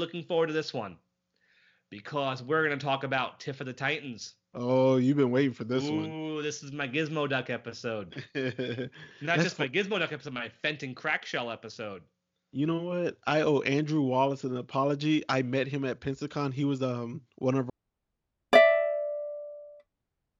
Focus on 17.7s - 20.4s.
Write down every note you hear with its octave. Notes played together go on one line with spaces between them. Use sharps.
D5 E5